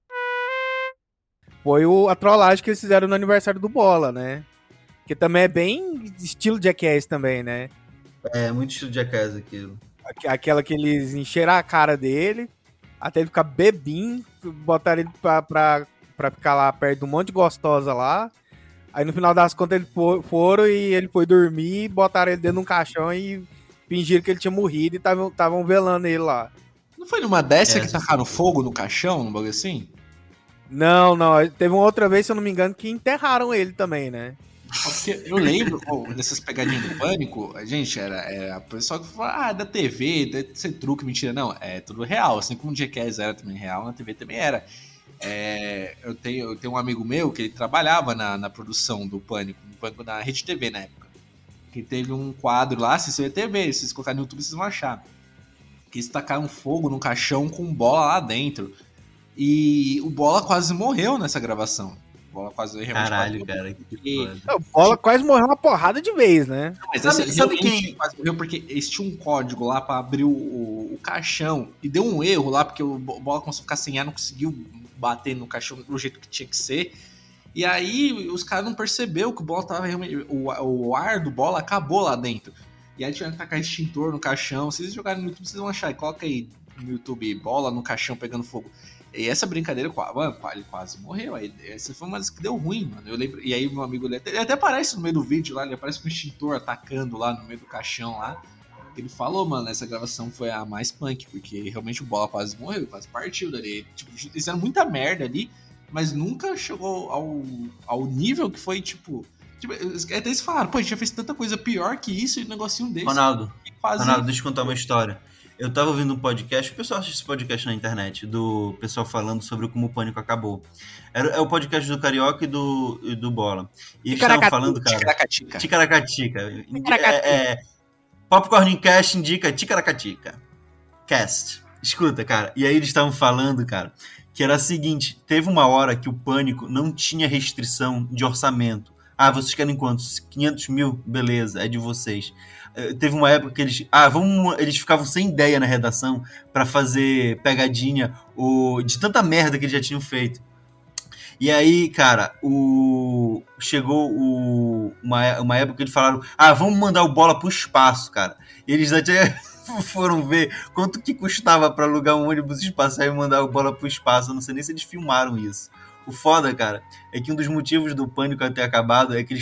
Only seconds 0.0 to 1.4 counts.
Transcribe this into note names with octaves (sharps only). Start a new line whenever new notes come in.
B4
C5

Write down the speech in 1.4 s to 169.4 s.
foi o, a trollagem que eles fizeram no aniversário do Bola, né? Que também é bem estilo Jackass também, né? É, muito estilo Jackass aquilo. Aquela que eles encheram a cara dele, até ele ficar bebinho, botaram ele pra, pra, pra ficar lá perto de um monte de gostosa lá. Aí no final das contas eles foram e ele foi dormir, botaram ele dentro de um caixão e fingiram que ele tinha morrido e estavam velando ele lá. Não foi numa dessa é, que tacaram fogo no caixão, um bagulho assim? Não, não. Teve uma outra vez, se eu não me engano, que enterraram ele também, né? Porque eu lembro oh, dessas pegadinhas do pânico, a gente era, era a pessoa que fala, ah, da TV, deve ser truque, mentira. Não, é tudo real. Assim como o Jackass era também real, na TV também era. É, eu, tenho, eu tenho um amigo meu que ele trabalhava na, na produção do Pânico, no Pânico na Rede TV na época que teve um quadro lá, se você TV, se vocês colocarem no YouTube vocês vão achar. Que eles tacaram fogo no caixão com bola lá dentro. E o Bola quase morreu nessa gravação. O Bola quase Caralho, cara. Que o Bola quase morreu uma porrada de vez, né? Mas sabe, sabe quem quase morreu? Porque eles tinham um código lá para abrir o, o, o, caixão. E deu um erro lá, porque o Bola começou a ficar sem ar, não conseguiu bater no caixão do jeito que tinha que ser. E aí os caras não percebeu que o bola tava realmente. O, o ar do bola acabou lá dentro. E aí tiveram que tacar extintor no caixão. Se vocês jogarem no YouTube, vocês vão achar. Coloca aí no YouTube bola no caixão pegando fogo. E essa brincadeira, mano, ele quase morreu. Aí, essa foi uma das que deu ruim, mano. Eu lembro. E aí meu amigo ele até, ele até aparece no meio do vídeo lá, ele aparece com extintor atacando lá no meio do caixão lá. Ele falou, mano, essa gravação foi a mais punk, porque realmente o bola quase morreu, quase partiu dali. Tipo, fizeram muita merda ali mas nunca chegou ao, ao nível que foi, tipo. tipo até eles falaram, pô, a gente já fez tanta coisa pior que isso e um negocinho desse. Ronaldo, quase... Ronaldo, deixa eu contar uma história. Eu tava ouvindo um podcast, o pessoal assiste esse podcast na internet, do pessoal falando sobre como o pânico acabou. Era, é o podcast do Carioca e do, e do Bola. E eles estavam falando, cara. Ticaracatica. Ticaracatica. É, é, Popcorn Cast indica Ticaracatica. Cast. Escuta, cara. E aí eles estavam falando, cara, que era a seguinte: teve uma hora que o pânico não tinha restrição de orçamento. Ah, vocês querem quantos? 500 mil? Beleza, é de vocês. Uh, teve uma época que eles. Ah, vamos. Eles ficavam sem ideia na redação para fazer pegadinha ou de tanta merda que eles já tinham feito. E aí, cara, o chegou o... uma, uma época que eles falaram: ah, vamos mandar o bola pro espaço, cara. E eles até foram ver quanto que custava para alugar um ônibus espacial e mandar a bola pro espaço. Eu não sei nem se eles filmaram isso. O foda, cara, é que um dos motivos do pânico ter acabado é que eles